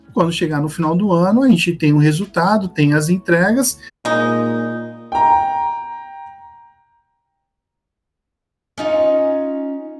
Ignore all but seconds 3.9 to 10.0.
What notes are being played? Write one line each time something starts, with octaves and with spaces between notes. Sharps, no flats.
A#2 G#3 D#4
G5 A#5
C#4 D#4 F4